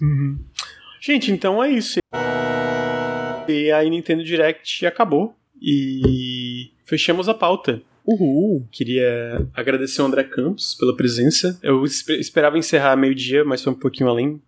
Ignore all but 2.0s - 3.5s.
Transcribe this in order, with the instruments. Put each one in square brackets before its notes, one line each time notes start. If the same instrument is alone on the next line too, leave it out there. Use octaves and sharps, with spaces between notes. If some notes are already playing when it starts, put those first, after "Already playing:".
[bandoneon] D#2 B2 A#4 E5 F#5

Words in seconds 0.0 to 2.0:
Uhum. Gente, então é isso.